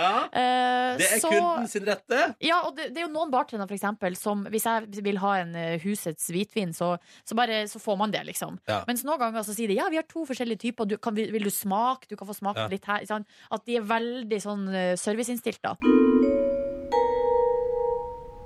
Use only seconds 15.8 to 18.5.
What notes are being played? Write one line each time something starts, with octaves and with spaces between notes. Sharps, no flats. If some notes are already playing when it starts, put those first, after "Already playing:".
B3 C4 D#4 F4 A4 A#4
C#5
A#4 B4 G#5 A#5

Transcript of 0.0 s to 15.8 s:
Ja, det er så- kunden sin rette. ja, og det, det er jo noen bartendere for eksempel som hvis jeg vil ha en eh, husets hvitvin, så, så, bare, så får man det, liksom. Ja. Mens noen ganger så sier de ja, vi har to forskjellige typer, du, kan, vil du smake? Du kan få smake Ja. litt her. Sånn, at de er veldig sånn eh, serviceinnstilt, da.